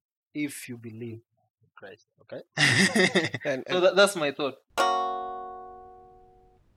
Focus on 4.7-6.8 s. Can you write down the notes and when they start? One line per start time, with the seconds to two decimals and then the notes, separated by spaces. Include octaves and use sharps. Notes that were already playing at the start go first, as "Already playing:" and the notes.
4.78 A#3 C#4 F#4